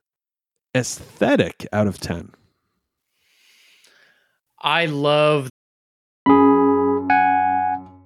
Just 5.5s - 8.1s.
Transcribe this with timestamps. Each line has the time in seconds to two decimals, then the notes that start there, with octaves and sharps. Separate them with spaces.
6.26 F#2 G#4 B5
7.10 F#5 G#5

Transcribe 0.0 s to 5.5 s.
Aesthetic out of 10. I love